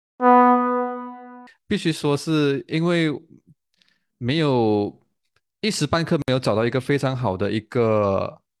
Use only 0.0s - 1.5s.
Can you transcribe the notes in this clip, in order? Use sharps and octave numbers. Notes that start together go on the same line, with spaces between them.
B3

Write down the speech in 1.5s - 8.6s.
必须说是因为没有一时半刻没有找到一个非常好的一个